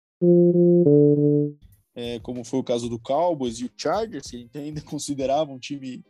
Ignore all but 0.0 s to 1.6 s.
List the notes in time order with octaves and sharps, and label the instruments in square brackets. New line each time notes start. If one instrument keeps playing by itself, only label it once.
[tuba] F3
F3
D3
D3